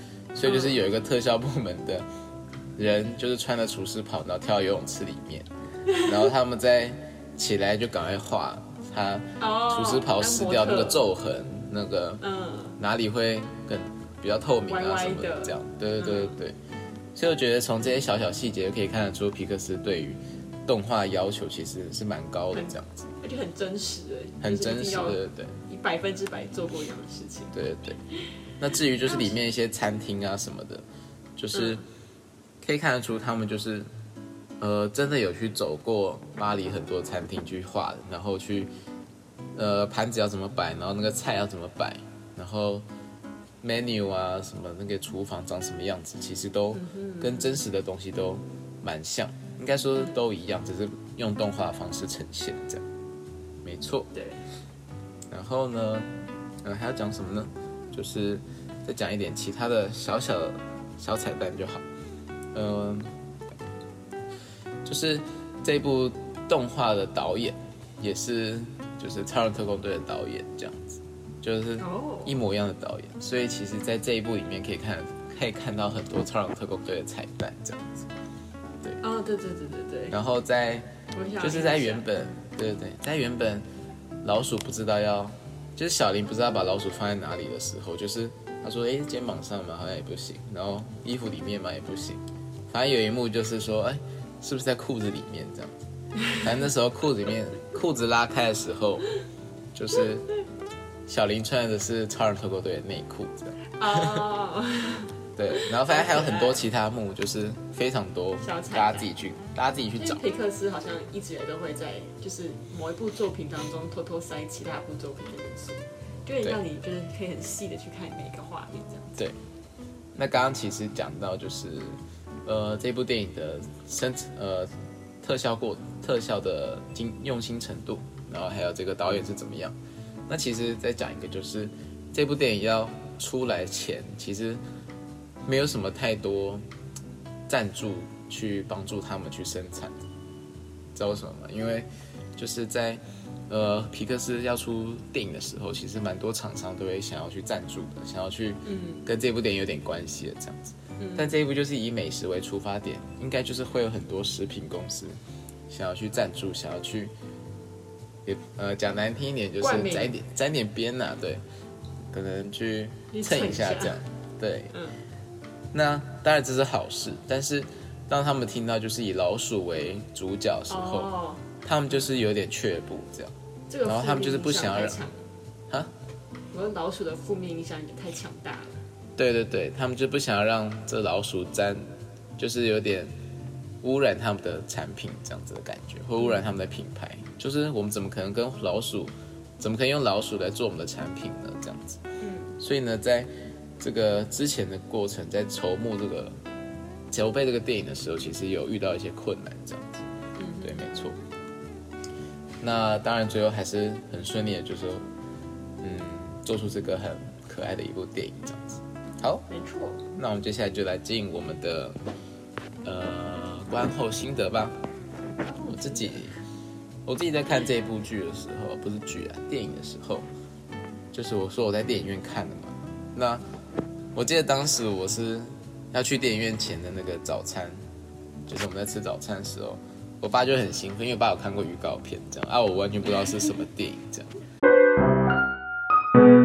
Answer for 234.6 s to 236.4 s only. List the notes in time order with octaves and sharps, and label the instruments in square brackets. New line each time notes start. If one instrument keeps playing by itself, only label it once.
[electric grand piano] D4 F#4 B4 C5
C2 C3
F#5 F6
D#6
B2 G#3 B3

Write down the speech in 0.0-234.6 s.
所以就是有一个特效部门的人就是穿着厨师袍然后跳到游泳池里面，然后他们在起来就赶快画他厨师袍撕掉那个皱痕。那个，嗯，哪里会更比较透明啊什么的，这样，对对对对。对，所以我觉得从这些小小细节可以看得出皮克斯对于动画要求其实是蛮高的，这样子，而且很真实的，很真实，对对对，你百分之百做过一样的事情，对对对。那至于就是里面一些餐厅啊什么的，就是可以看得出他们就是，呃，真的有去走过巴黎很多餐厅去画的，然后去。呃，盘子要怎么摆，然后那个菜要怎么摆，然后 menu 啊，什么那个厨房长什么样子，其实都 跟真实的东西都蛮像，应该说都一样，只是用动画方式呈现这样，没错。对。然后呢，呃，还要讲什么呢？就是再讲一点其他的小小小彩蛋就好。嗯，就是这部动画的导演也是。就是《超人特工队》的导演这样子，就是一模一样的导演，所以其实，在这一部里面可以看，可以看到很多《超人特工队》的彩蛋这样子。对，哦，对对对对对。然后在，就是在原本，对对对，在原本老鼠不知道要，就是小林不知道把老鼠放在哪里的时候，就是他说，哎，肩膀上嘛好像也不行，然后衣服里面嘛也不行，反正有一幕就是说，哎，是不是在裤子里面这样子？反正那时候裤子里面裤子拉开的时候，就是小林穿的是超人特工队的内裤这样。哦。对，然后反正还有很多其他幕，就是非常多，大家自己去，大家自己去找。皮克斯好像一直也都会在，就是某一部作品当中偷偷塞其他部作品的元素，就让你就是可以很细的去看每一个画面这样子。对。那刚刚其实讲到就是，呃，这部电影的生呃。特效过特效的精用心程度，然后还有这个导演是怎么样？那其实再讲一个，就是这部电影要出来前，其实没有什么太多赞助去帮助他们去生产，知道为什么吗？因为就是在呃，皮克斯要出电影的时候，其实蛮多厂商都会想要去赞助的，想要去嗯跟这部电影有点关系的这样子。但这一部就是以美食为出发点，应该就是会有很多食品公司想要去赞助，想要去，也呃讲难听一点就是沾点沾点边呐、对，可能去去蹭蹭一下这样，对。嗯那当然这是好事，但是当他们听到就是以老鼠为主角的时候，哦，他们就是有点却步这样。这个然后他们就是不想要负面影响太强啊，我说老鼠的负面影响也太强大了。对对对，他们就不想要让这老鼠沾，就是有点污染他们的产品这样子的感觉，会污染他们的品牌。就是我们怎么可能跟老鼠，怎么可以用老鼠来做我们的产品呢？这样子。嗯，所以呢，在这个之前的过程，在筹募这个筹备这个电影的时候，其实有遇到一些困难，这样。那当然，最后还是很顺利的，就是嗯，做出这个很可爱的一部电影，这样子。好，没错。那我们接下来就来进我们的呃观后心得吧。我自己我自己在看这部剧的时候，不是剧啊，电影的时候，就是我说我在电影院看的嘛。那我记得当时我是要去电影院前的那个早餐，就是我们在吃早餐的时候，我爸就很兴奋，因为我爸有看过预告片，这样啊，我完全不知道是什么电影这样，